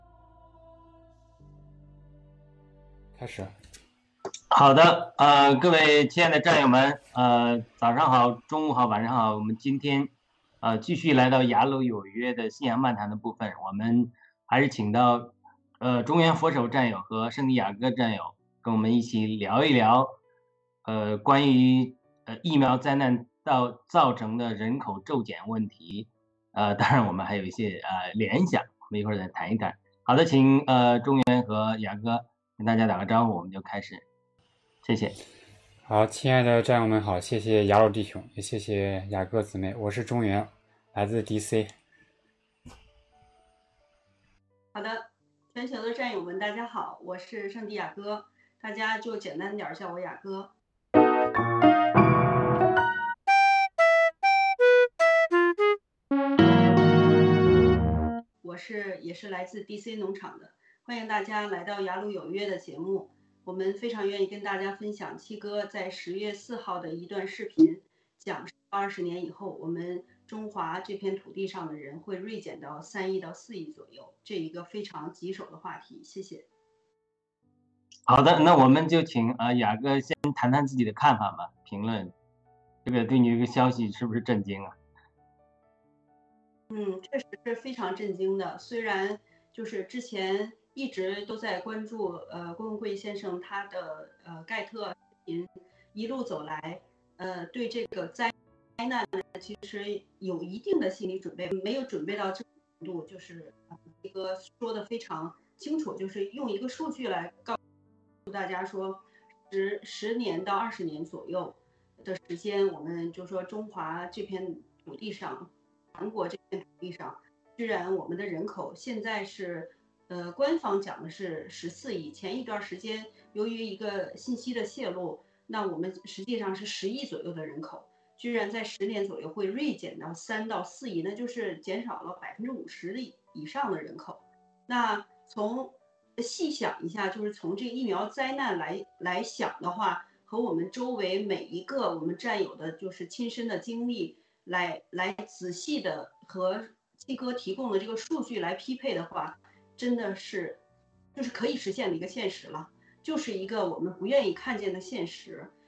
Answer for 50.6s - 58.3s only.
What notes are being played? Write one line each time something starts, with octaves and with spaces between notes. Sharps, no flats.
B3 D#4 F#4 A4
A#2 C#6 A6
D#4 F5
F1 C#2 B2 E3 C#6 D7
E4 F#4
A#5 F#6
G5
E5
G5
B4
E5
F4
G#4
C#4
G#2 E3 F#3 A#3 E4
D#3 F#4
D#2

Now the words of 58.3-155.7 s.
我是也是来自 DC 农场的，欢迎大家来到雅鲁有约的节目。我们非常愿意跟大家分享七哥在十月四号的一段视频，讲二十年以后，我们中华这片土地上的人会锐减到三亿到四亿左右，这一个非常棘手的话题。谢谢。好的，那我们就请啊雅哥先谈谈自己的看法吧，评论这个对你这个消息是不是震惊啊？嗯，确实是非常震惊的。虽然就是之前一直都在关注，呃，郭文贵先生他的呃盖特您一路走来，呃，对这个灾灾难呢，其实有一定的心理准备，没有准备到这程度，就是一个说的非常清楚，就是用一个数据来告诉大家说，十十年到二十年左右的时间，我们就说中华这片土地上。韩国这片土地上，居然我们的人口现在是，呃，官方讲的是十四亿。前一段时间，由于一个信息的泄露，那我们实际上是十亿左右的人口，居然在十年左右会锐减到三到四亿，那就是减少了百分之五十以上的人口。那从细想一下，就是从这疫苗灾难来来想的话，和我们周围每一个我们战友的就是亲身的经历。来来仔细的和七哥提供的这个数据来匹配的话，真的是，就是可以实现的一个现实了，就是一个我们不愿意看见的现实，